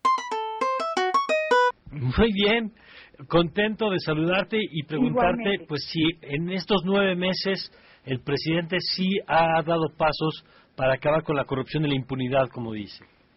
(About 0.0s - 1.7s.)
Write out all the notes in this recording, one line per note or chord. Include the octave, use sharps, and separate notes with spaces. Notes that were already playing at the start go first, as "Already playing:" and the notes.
C6
B5
A4
C5
E5
F#4
C#6
D#5
B4